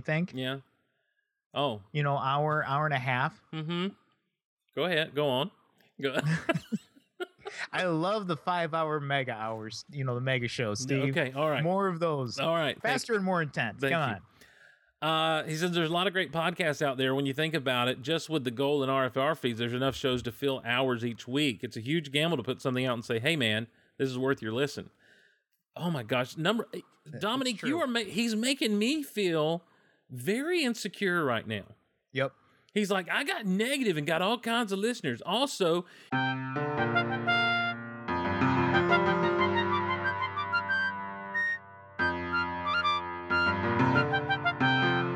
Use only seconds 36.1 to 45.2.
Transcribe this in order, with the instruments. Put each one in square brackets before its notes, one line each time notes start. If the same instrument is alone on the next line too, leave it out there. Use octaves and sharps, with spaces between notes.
[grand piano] C3 [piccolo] G5
[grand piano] D3
[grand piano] A#2 [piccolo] G5
[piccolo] F5
G5
F5
[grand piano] F2
G2
C3
F3
[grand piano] F3 [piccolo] G5
[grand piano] G3 [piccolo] F5
[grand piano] F3 [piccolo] G5
[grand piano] F3 [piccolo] A#5
[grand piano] G2 [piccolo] C6
[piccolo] A#5
D6
C6
G6
C6
D6
F6
G6
A#6
[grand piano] F2 [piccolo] G6
[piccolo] F6
D6
F6
D6
[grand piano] F2 [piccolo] F6
[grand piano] G2
A#2
C3
[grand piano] D3 [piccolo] F6
[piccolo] G5
G5
F5
[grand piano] C3 [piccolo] G5
[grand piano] F3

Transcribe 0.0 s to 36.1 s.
think. Yeah. Oh. You know, hour, hour and a half. Mm-hmm. Go ahead. Go on. Go. I love the five hour mega hours. You know, the mega shows. Steve. okay. All right. More of those. All right. Faster and more intense. Thank Come you. on. Uh, he says there's a lot of great podcasts out there. When you think about it, just with the gold and RFR feeds, there's enough shows to fill hours each week. It's a huge gamble to put something out and say, "Hey, man, this is worth your listen." Oh my gosh, number Dominic, you are ma- he's making me feel very insecure right now. Yep. He's like, I got negative and got all kinds of listeners. Also,